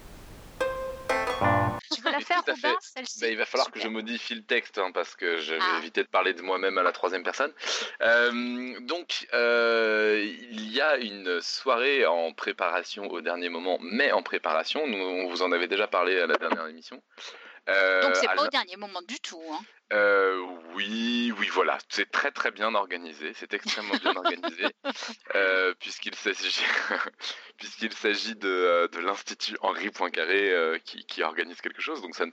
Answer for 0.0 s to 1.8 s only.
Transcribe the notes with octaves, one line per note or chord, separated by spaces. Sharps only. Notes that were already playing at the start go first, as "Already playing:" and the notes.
C5
A3 C4
B3 C#6
G2 A#2 D4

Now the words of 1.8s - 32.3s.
Tu veux la faire, Robin bah, Il va falloir que je modifie le texte hein, parce que je vais ah. éviter de parler de moi-même à la troisième personne. Euh, donc, euh, il y a une soirée en préparation au dernier moment, mais en préparation. Nous, on vous en avait déjà parlé à la dernière émission. Euh, Donc c'est pas au dernier moment du tout. Hein. Euh, oui, oui, voilà, c'est très très bien organisé, c'est extrêmement bien organisé, euh, puisqu'il s'agit puisqu'il s'agit de, de l'institut Henri Poincaré qui, qui organise quelque chose, donc ça ne